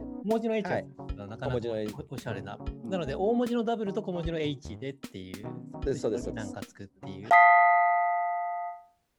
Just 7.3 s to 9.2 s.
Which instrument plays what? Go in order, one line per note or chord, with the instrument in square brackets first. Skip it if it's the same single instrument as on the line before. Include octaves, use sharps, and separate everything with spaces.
[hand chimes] F5 A5 D#6 B6 C7